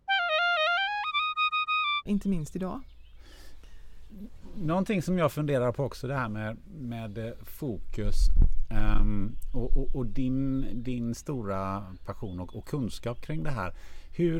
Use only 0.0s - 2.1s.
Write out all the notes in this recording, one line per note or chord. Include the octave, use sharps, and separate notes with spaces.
G5
F5
D#5
F5
D#5
F5
G5
G#5
D#6
D6
D#6
D#6
D#6
D#6
D6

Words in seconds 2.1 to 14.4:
inte minst idag. Någonting som jag funderar på också det här med, med eh, fokus um, och, och, och, din, din stora passion och, och kunskap kring det här. Hur